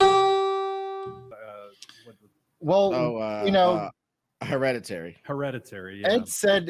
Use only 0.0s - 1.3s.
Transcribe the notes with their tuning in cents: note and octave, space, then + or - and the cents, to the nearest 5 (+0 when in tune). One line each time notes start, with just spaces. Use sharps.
G4 -20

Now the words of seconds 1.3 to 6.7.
uh what, Well, Oh, uh, you know, uh, Hereditary. Hereditary. Yeah. Ed said